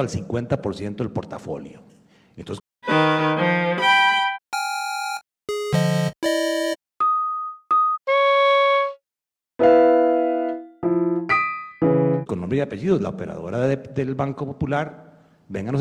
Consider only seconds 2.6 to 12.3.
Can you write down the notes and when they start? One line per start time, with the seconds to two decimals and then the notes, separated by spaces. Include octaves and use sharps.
2.85 D#3 B4
3.37 F3
3.80 G5 B5
4.53 G5 G#5 F6
5.49 G#4
5.73 D3 F3 D#5
6.23 E4 D5 D#5
7.00 D#6
7.71 D#6
8.08 C#5
9.59 B3 E4 B4 E5 F5
10.83 F3 E4
11.29 D#6 B6 D7
11.82 C#3 E3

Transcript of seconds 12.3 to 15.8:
con nombre y apellidos, la operadora del Banco Popular, vénganos